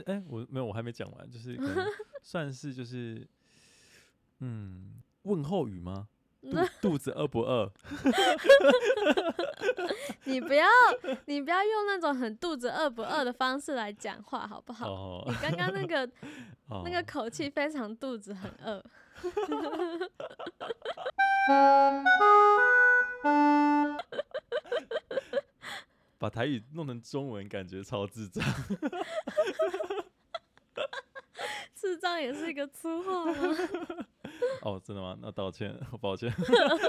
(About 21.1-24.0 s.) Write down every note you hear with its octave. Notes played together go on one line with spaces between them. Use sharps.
G5
C#4
F#5
G#4
B4
D4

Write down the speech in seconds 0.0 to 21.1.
哎、欸，我没有，我还没讲完，就是算是就是，嗯，问候语吗？肚肚子饿不饿？你不要，你不要用那种很肚子饿不饿的方式来讲话，好不好？哦、你刚刚那个、哦、那个口气非常肚子很饿。